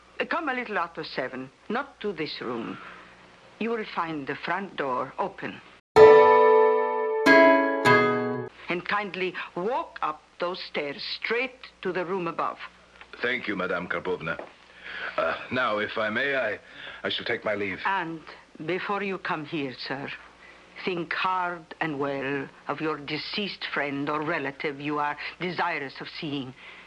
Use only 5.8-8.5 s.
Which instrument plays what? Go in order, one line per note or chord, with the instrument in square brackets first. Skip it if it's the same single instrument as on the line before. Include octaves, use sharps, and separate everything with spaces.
[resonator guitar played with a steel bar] B3 [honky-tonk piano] A4 D5
[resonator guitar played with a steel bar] C#4 E4 G#4
B2 G#4